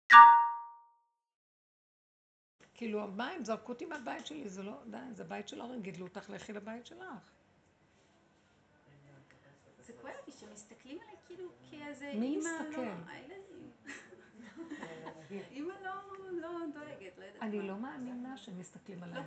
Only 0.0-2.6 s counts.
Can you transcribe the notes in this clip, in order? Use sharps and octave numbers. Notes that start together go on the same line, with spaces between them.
A#5 D6 F#6 G#6 A#6 B6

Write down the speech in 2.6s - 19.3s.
כאילו, מה, הם זרקו אותי מהבית שלי, זה לא, די, זה בית של ההורים, גידלו אותך, לכי לבית שלך. זה כואב לי שמסתכלים עליי כאילו כאיזה אימא לא... מי מסתכל? אימא לא, לא דואגת, לא יודעת מה. אני לא מאמינה שמסתכלים עליי ככה.